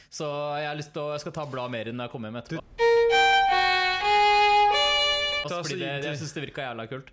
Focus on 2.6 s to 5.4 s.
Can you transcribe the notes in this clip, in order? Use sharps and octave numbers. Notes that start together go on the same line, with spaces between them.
A#4
G5
F#4
G#4
D5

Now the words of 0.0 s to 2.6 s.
Så jeg har lyst til å Jeg skal ta blad mer når jeg kommer hjem etterpå.